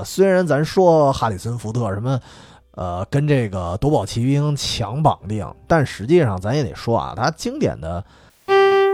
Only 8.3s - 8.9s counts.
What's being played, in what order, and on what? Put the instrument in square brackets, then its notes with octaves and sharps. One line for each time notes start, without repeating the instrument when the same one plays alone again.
[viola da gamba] G4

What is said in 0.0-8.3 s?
虽然咱说哈里森福特什么呃，跟这个《夺宝奇兵》强绑定。但实际上，咱也得说啊，他经典的